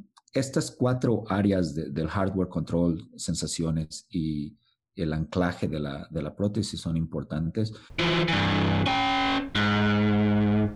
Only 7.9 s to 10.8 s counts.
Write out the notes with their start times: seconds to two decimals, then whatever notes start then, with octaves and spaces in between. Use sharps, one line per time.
7.99 E3 F3
8.28 G2 E3
8.86 C#4 G5
9.55 G#2